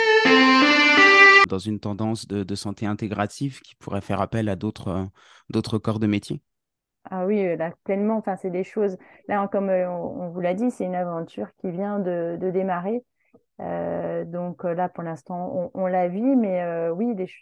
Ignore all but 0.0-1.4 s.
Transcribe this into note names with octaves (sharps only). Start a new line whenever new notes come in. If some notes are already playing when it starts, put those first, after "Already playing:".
Already playing: A4
C4
D4
G4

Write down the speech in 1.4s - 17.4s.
dans une tendance de, santé intégrative qui pourrait faire appel à d'autres, d'autres corps de métier? Ah oui, là, pleinement. Enfin, c'est des choses. Là, comme on, vous l'a dit, c'est une aventure qui vient de, démarrer. Euh, donc euh, là, pour l'instant, on, la vit, mais euh, oui,